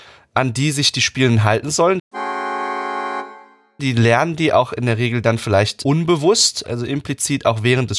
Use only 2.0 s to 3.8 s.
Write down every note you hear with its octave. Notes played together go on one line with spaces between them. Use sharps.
A3 C#4 F#4 G#4 G5 C6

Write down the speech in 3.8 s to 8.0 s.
Die lernen die auch in der Regel dann vielleicht unbewusst, also implizit auch während des